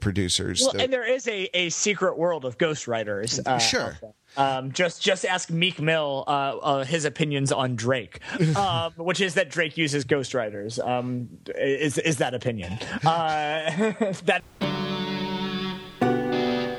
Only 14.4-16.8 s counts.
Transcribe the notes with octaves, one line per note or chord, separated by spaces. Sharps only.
G2 D3 F#3
B2 D3 B3 G4 F#5
D4 F#4